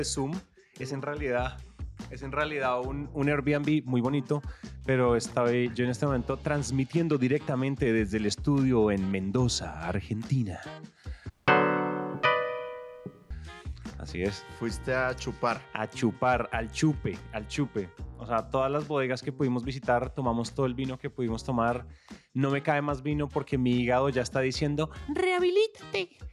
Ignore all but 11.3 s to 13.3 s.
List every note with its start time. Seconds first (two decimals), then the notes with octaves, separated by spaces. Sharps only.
11.48 D3 F#3 B3 C5 F#5
12.23 B4 D5 D#5